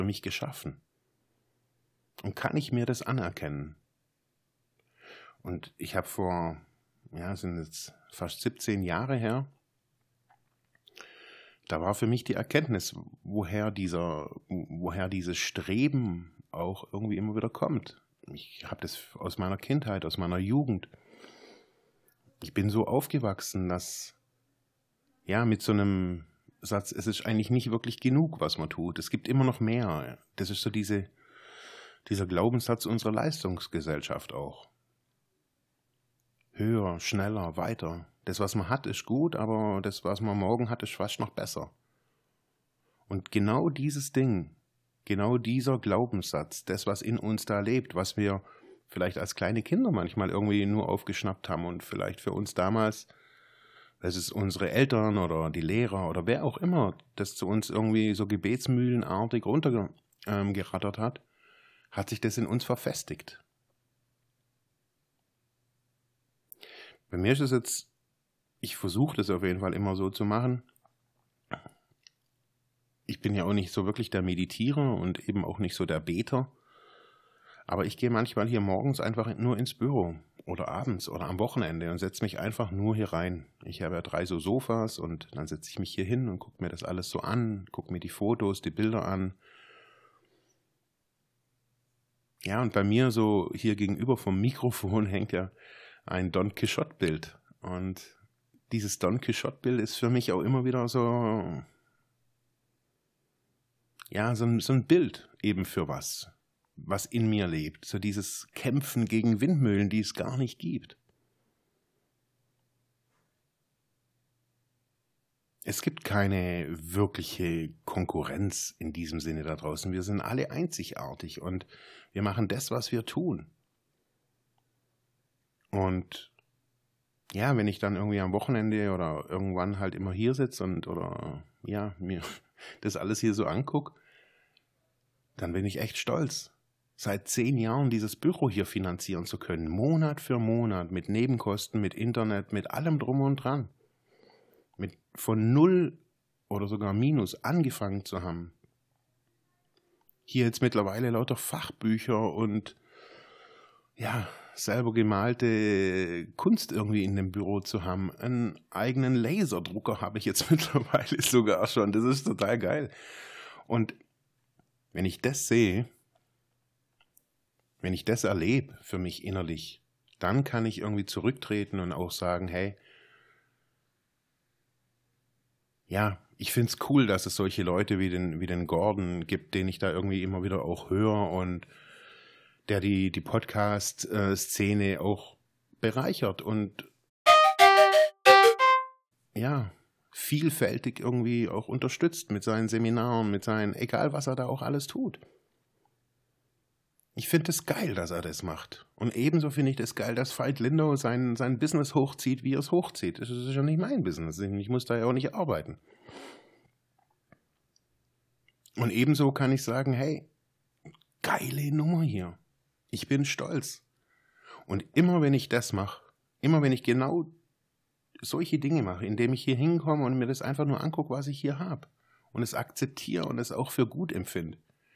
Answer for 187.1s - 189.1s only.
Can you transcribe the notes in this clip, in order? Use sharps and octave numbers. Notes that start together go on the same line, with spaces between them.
D#5 F5
G5
G4 F5
D#5
D#5
G4 C5
A#4
C5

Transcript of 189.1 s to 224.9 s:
ja, vielfältig irgendwie auch unterstützt mit seinen Seminaren, mit seinen, egal was er da auch alles tut. Ich finde es geil, dass er das macht. Und ebenso finde ich das geil, dass Veit Lindau sein, sein Business hochzieht, wie er es hochzieht. Das ist ja nicht mein Business. Ich muss da ja auch nicht arbeiten. Und ebenso kann ich sagen, hey, geile Nummer hier. Ich bin stolz. Und immer wenn ich das mache, immer wenn ich genau solche Dinge mache, indem ich hier hinkomme und mir das einfach nur angucke, was ich hier habe und es akzeptiere und es auch für gut empfinde,